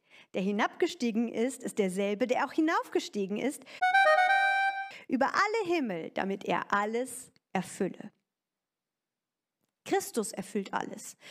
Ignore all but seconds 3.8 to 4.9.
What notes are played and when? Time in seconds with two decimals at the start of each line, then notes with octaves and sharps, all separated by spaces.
3.82 F#5
3.94 G5
4.05 D#5
4.17 F#5
4.29 G5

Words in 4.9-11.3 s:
über alle Himmel, damit er alles erfülle. Christus erfüllt alles.